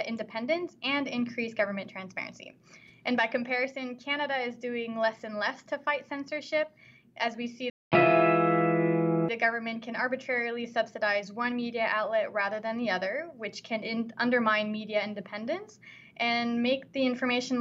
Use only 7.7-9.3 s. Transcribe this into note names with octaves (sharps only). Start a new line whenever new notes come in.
E3 G#3 F4 E5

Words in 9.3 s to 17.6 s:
the government can arbitrarily subsidize one media outlet rather than the other, which can in- undermine media independence and make the information